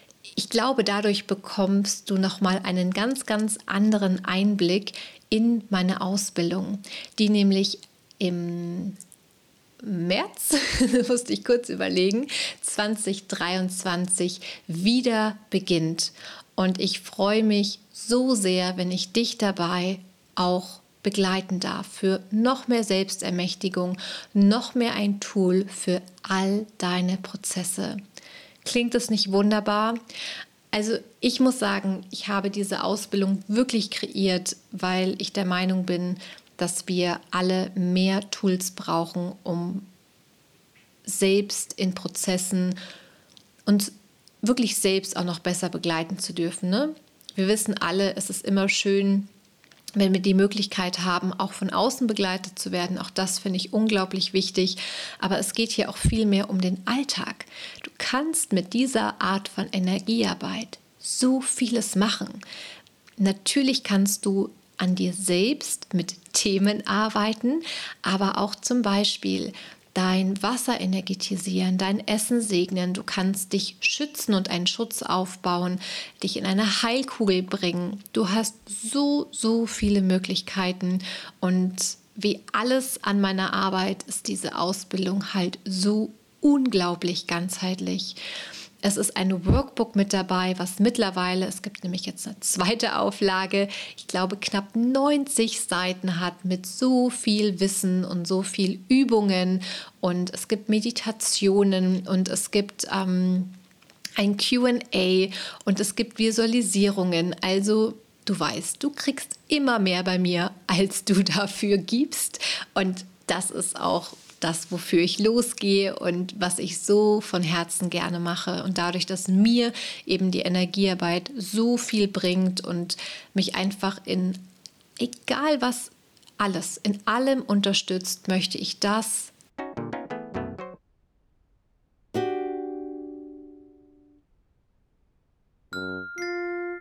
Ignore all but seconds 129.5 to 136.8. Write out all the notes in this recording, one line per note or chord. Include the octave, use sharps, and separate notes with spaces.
C#4 D#4 F#4
A#2 D3 G3
A#3 B3 C#4 D#4 F4 A#4
E3 A3 B3 G#4
C2 F#2 B2 D#3 A3 B3
F#3 F#4 C5
D4 F#4 G4
F#2 F6
F4 A6 C7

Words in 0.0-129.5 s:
ich glaube, dadurch bekommst du nochmal einen ganz, ganz anderen Einblick in meine Ausbildung, die nämlich im März, musste ich kurz überlegen, 2023 wieder beginnt. Und ich freue mich so sehr, wenn ich dich dabei auch begleiten darf für noch mehr Selbstermächtigung, noch mehr ein Tool für all deine Prozesse. Klingt es nicht wunderbar? Also ich muss sagen, ich habe diese Ausbildung wirklich kreiert, weil ich der Meinung bin, dass wir alle mehr Tools brauchen, um selbst in Prozessen uns wirklich selbst auch noch besser begleiten zu dürfen. Ne? Wir wissen alle, es ist immer schön, wenn wir die Möglichkeit haben, auch von außen begleitet zu werden. Auch das finde ich unglaublich wichtig. Aber es geht hier auch viel mehr um den Alltag. Du kannst mit dieser Art von Energiearbeit so vieles machen. Natürlich kannst du an dir selbst mit Themen arbeiten, aber auch zum Beispiel dein Wasser energetisieren, dein Essen segnen. Du kannst dich schützen und einen Schutz aufbauen, dich in eine Heilkugel bringen. Du hast so, so viele Möglichkeiten und wie alles an meiner Arbeit ist diese Ausbildung halt so unglaublich ganzheitlich. Es ist ein Workbook mit dabei, was mittlerweile, es gibt nämlich jetzt eine zweite Auflage, ich glaube knapp 90 Seiten hat mit so viel Wissen und so viel Übungen und es gibt Meditationen und es gibt ähm, ein QA und es gibt Visualisierungen. Also du weißt, du kriegst immer mehr bei mir, als du dafür gibst und das ist auch das, wofür ich losgehe und was ich so von Herzen gerne mache. Und dadurch, dass mir eben die Energiearbeit so viel bringt und mich einfach in, egal was, alles, in allem unterstützt, möchte ich das